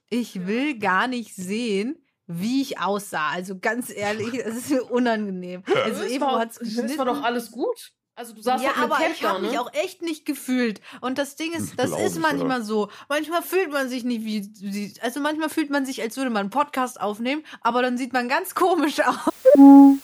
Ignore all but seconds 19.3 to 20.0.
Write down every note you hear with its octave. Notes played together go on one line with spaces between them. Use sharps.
C5
D5
C#4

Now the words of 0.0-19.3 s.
Ich will gar nicht sehen, wie ich aussah. Also ganz ehrlich, es ist mir unangenehm. Also das Ebro hat's das geschnitten. war doch alles gut. Also du saßt ja, aber Cap ich habe ne? mich auch echt nicht gefühlt. Und das Ding ist, das ist manchmal so. Manchmal fühlt man sich nicht wie, wie, also manchmal fühlt man sich, als würde man einen Podcast aufnehmen, aber dann sieht man ganz komisch